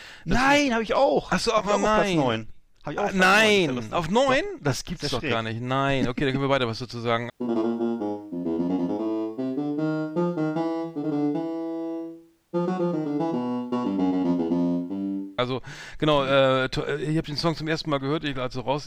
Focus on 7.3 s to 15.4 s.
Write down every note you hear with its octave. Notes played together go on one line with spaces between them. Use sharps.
B2
A#2
A2
A#2
A#2
G#2
F2
E2
F2
F#2
F2
G#2
A2
C3
D3
D#3
F3
D#3
E3
D3
D#3
D3
E3
F3
F#3
F3
D#3
D3
E3
B2
B2
G2
F#2
F#2
F2
E2
F2
G2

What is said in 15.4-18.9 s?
Also, genau, äh, äh, ich habe den Song zum ersten Mal gehört, ich, als er raus,